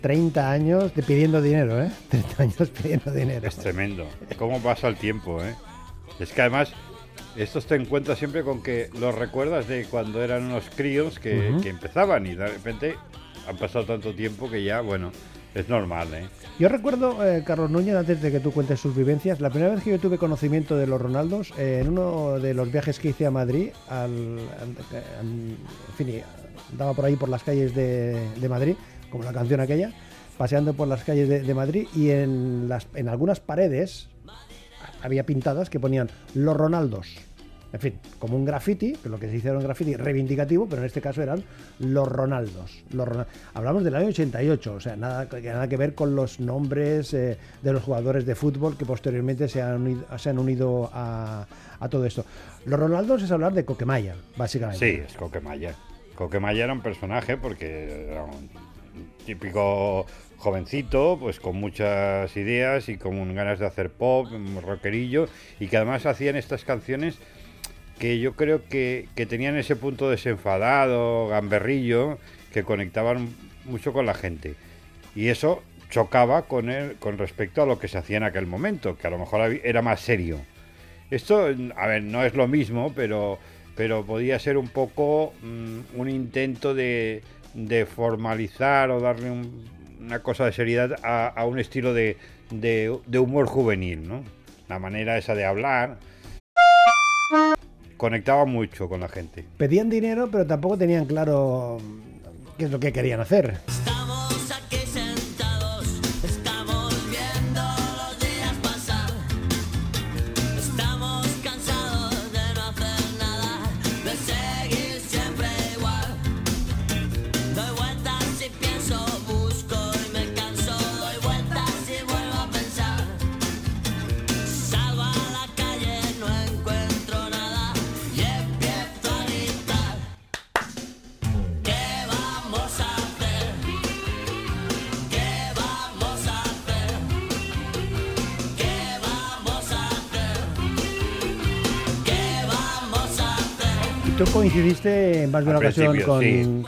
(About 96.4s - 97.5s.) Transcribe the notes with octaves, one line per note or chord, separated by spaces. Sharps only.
F5
D6
D#4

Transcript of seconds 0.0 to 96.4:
30 años de pidiendo dinero, ¿eh? 30 años pidiendo dinero. Es tremendo. ¿Cómo pasa el tiempo, eh? Es que además, estos te encuentras siempre con que los recuerdas de cuando eran unos críos que, que empezaban y de repente han pasado tanto tiempo que ya, bueno, es normal, ¿eh? Yo recuerdo, eh, Carlos Núñez, antes de que tú cuentes sus vivencias, la primera vez que yo tuve conocimiento de los Ronaldos, eh, en uno de los viajes que hice a Madrid, al, al- al- en fin, andaba por ahí por las calles de, de Madrid, como la canción aquella, paseando por las calles de, de Madrid y en, las, en algunas paredes había pintadas que ponían los Ronaldos. En fin, como un graffiti, que lo que se hicieron graffiti reivindicativo, pero en este caso eran los Ronaldos. Los Ronal- Hablamos del año 88, o sea, nada, nada que ver con los nombres eh, de los jugadores de fútbol que posteriormente se han unido, se han unido a, a todo esto. Los Ronaldos es hablar de Coquemaya, básicamente. Sí, es Coquemaya. Coquemaya era un personaje porque era un típico jovencito, pues con muchas ideas y con ganas de hacer pop, rockerillo, y que además hacían estas canciones que yo creo que, que tenían ese punto desenfadado, gamberrillo, que conectaban mucho con la gente. Y eso chocaba con, él, con respecto a lo que se hacía en aquel momento, que a lo mejor era más serio. Esto, a ver, no es lo mismo, pero, pero podía ser un poco mm, un intento de, de formalizar o darle un- una cosa de seriedad a, a un estilo de, de- de humor juvenil, ¿no? La manera esa de hablar